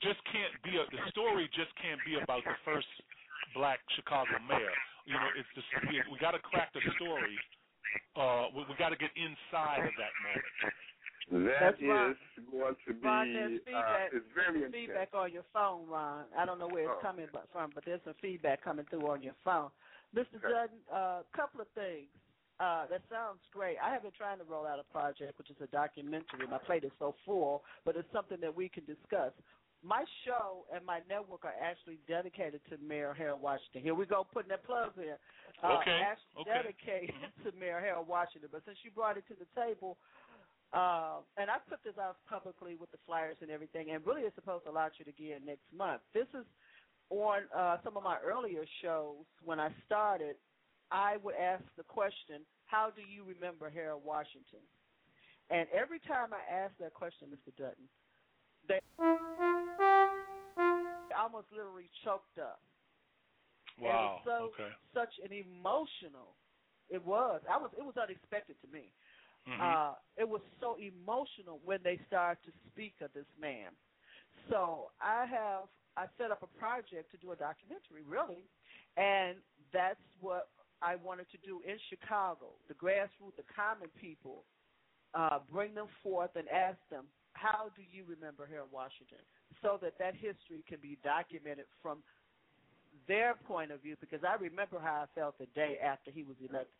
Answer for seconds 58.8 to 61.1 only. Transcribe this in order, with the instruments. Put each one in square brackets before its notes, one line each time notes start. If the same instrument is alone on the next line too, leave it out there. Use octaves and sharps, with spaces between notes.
[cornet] E4
F4
G4
F4